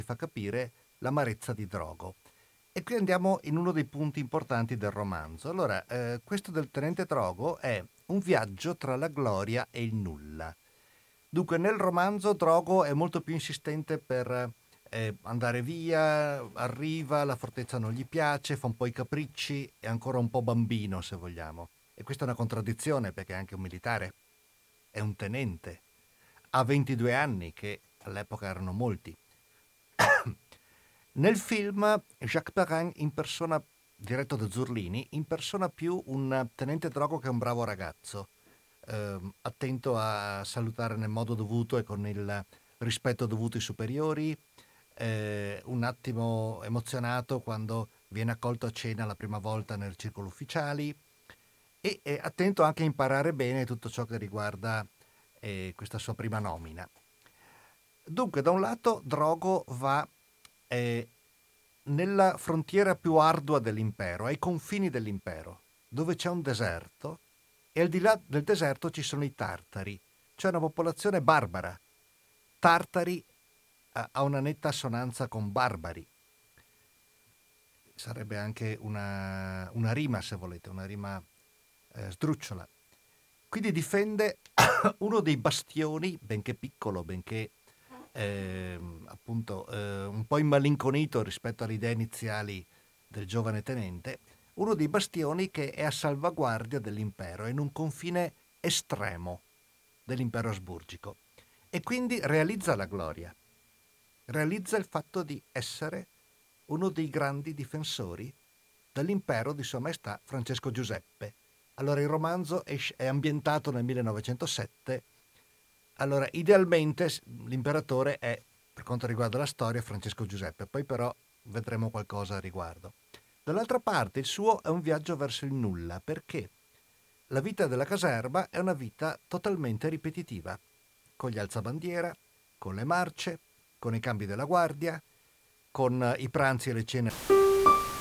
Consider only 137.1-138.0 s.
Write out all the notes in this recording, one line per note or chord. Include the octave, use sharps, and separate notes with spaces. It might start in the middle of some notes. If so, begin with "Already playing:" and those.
G4
D6